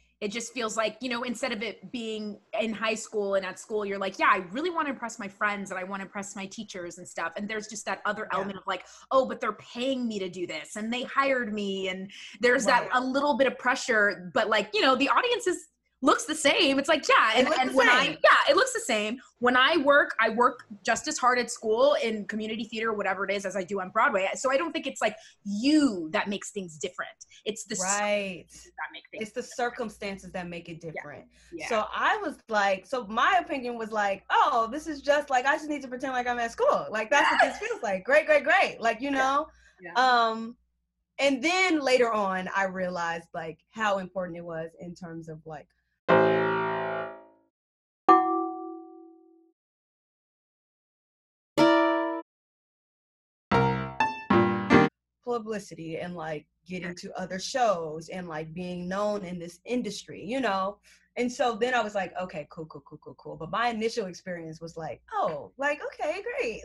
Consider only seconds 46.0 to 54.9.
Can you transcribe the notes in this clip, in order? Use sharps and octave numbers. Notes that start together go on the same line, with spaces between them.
A1 C5
E4 F#4 F#5 G5 D6
E4 A#4 D5
C2 A#4
A5
G2 A#2
D#3 G3 A#3 D4